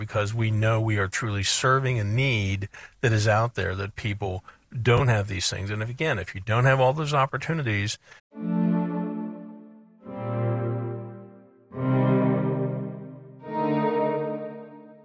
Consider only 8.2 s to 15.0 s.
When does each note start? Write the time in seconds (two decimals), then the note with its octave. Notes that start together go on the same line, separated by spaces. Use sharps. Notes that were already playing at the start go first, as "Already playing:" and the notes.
8.35 F3 A3 D4
10.04 A#2 G3 C4
11.75 C3 D#3 G3
13.43 D3 A3 D#4 A#4